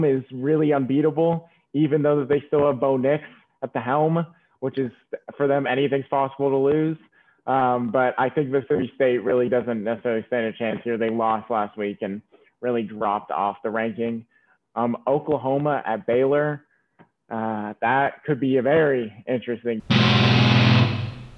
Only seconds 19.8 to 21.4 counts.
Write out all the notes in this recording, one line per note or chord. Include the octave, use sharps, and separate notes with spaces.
G#2 B2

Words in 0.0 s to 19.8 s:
is really unbeatable, even though they still have Bo Nix at the helm, which is for them anything's possible to lose. Um, but I think Mississippi State really doesn't necessarily stand a chance here. They lost last week and really dropped off the ranking. Um, Oklahoma at Baylor, uh, that could be a very interesting